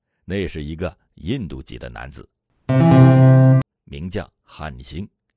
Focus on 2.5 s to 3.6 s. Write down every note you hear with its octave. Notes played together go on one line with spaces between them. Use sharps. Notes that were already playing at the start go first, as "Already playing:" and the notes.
C3
E3
C3